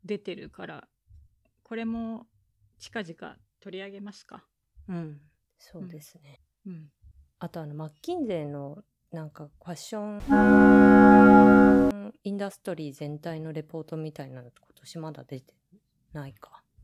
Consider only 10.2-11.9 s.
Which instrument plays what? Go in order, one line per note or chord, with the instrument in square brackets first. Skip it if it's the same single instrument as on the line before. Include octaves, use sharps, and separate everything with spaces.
[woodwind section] B2 G#3 C#4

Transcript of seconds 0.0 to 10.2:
出てるから、これも近々取り上げますか。うん。そうですね。うん。あとあの、マッキンゼーのなんかファッショ